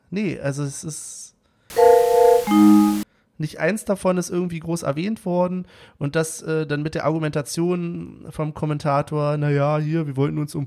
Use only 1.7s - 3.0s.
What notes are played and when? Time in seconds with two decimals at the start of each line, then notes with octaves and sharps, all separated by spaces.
1.76 A#4 B4 F5 A5
2.47 G#3 D#4